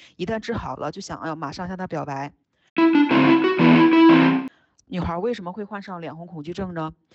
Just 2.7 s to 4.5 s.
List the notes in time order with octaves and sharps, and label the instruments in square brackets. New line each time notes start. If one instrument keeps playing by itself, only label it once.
[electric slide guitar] E4
D4
D3 F#3 C4 E4
E4
F#4
E3 B3 D4 E4
E4
E4
E3 G3 C4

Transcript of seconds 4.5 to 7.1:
女孩为什么会患上脸红恐惧症呢？